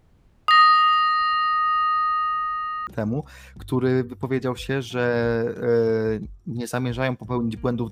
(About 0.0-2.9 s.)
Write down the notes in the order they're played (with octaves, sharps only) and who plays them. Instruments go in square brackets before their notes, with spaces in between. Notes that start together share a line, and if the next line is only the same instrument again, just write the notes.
[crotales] D#6 A#6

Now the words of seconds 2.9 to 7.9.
temu, który wypowiedział się, że e, nie zamierzają popełnić błędów